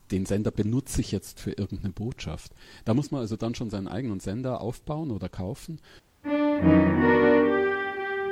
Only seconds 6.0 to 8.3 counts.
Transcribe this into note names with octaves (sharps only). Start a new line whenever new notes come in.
D4
F2 D#3 E3 F#3 C#4 D#4
B3 D4 F#4 A#4
G4
G4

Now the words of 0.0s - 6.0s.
den Sender benutze ich jetzt für irgendeine Botschaft. Da muss man also dann schon seinen eigenen Sender aufbauen oder kaufen.